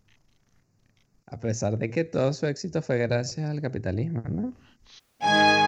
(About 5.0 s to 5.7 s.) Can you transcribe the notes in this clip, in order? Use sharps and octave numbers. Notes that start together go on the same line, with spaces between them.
G#2 D#3 G#3 G#5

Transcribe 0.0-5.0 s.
A pesar de que todo su éxito fue gracias al capitalismo, ¿no?